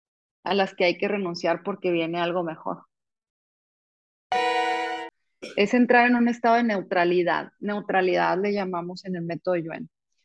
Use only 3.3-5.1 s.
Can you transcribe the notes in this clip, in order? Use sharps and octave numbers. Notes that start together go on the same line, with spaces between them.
E4 A#4 B4 F#5